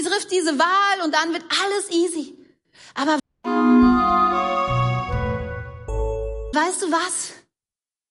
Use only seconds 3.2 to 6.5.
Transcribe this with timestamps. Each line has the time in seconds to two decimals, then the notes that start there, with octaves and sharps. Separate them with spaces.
3.45 B3 D#4 F4 G#4
3.82 G3 A#3 F#5 D#6
4.34 C#5
4.67 B2 F#3
5.08 E2 A2 B4
5.88 G#1 A4 C#5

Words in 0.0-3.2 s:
trifft diese Wahl und dann wird alles easy. Aber